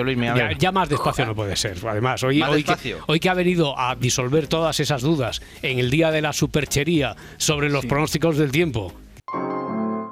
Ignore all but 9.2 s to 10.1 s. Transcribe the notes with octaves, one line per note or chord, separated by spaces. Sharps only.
C6
C#3 F#3 C4 D#4 C#6
C6
A2 F#3 A3 C4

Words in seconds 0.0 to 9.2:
Luismi, a ya, ver. ya más despacio no puede ser. Además, hoy, hoy, que, hoy que ha venido a disolver todas esas dudas en el día de la superchería sobre los pronósticos del tiempo.